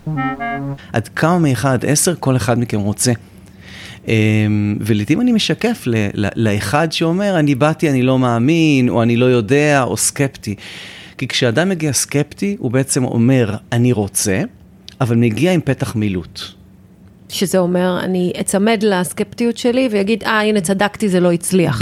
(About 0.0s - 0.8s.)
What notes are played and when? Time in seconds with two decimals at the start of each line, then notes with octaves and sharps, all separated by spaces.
0.06 D#3
0.15 C#3 C4
0.39 A#3